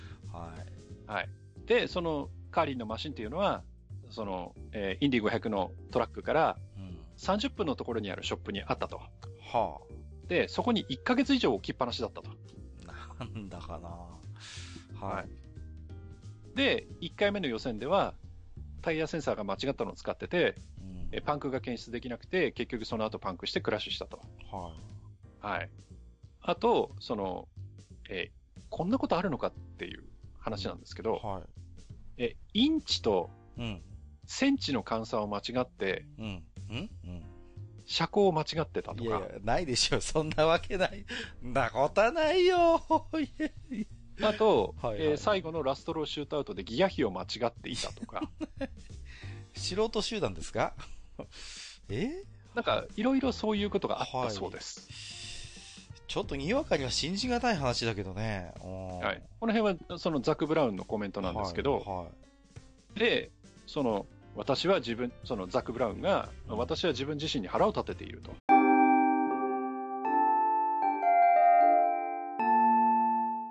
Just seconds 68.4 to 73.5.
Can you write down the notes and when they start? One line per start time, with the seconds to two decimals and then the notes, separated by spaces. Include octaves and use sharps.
68.49 C4 D#4 G4 G5
69.27 C4 G4
70.05 D4 F4 A4 A5
70.82 D4 G4 G5
71.03 F5
71.22 G5
71.36 D#5
71.42 F5
71.60 D4 F4 A4 G5
72.39 A#3 F4 A4 A5